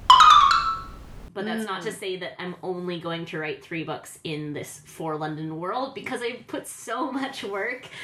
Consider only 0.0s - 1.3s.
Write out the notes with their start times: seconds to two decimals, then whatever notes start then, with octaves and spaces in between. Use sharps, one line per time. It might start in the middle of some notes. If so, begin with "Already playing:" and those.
0.10 B5
0.20 D#6
0.30 D6
0.41 C#6
0.51 E6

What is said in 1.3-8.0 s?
But that's not to say that I'm only going to write three books in this Four London world because I've put so much work